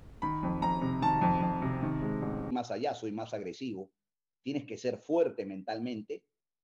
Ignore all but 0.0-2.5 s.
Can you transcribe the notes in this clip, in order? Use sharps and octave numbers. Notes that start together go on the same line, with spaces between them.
D#3 B5
F2
F2 A#5
C3
D#3 A5
F2
F2
C3
D#3
G#3
A1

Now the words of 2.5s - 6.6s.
más allá, soy más agresivo. Tienes que ser fuerte mentalmente,